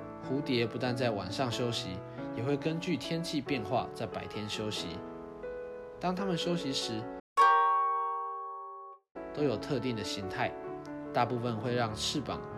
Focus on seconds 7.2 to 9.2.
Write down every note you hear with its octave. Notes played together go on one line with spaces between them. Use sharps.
G4 A#4 C#5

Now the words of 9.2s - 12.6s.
都有特定的形态，大部分会让翅膀